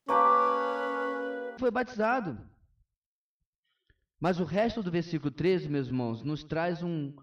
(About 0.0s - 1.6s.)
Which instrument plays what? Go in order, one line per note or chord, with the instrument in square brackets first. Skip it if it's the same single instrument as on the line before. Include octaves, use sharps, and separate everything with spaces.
[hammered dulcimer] A#3 G4 D6 [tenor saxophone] C#4 [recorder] B4 [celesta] A5 A#5 C#6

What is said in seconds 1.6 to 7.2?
foi batizado. Mas o resto do versículo 13, meus irmãos, nos traz um,